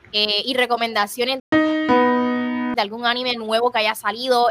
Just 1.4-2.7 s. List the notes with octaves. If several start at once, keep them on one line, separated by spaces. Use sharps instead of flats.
D#4
B3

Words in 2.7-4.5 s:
de algún anime nuevo que haya salido,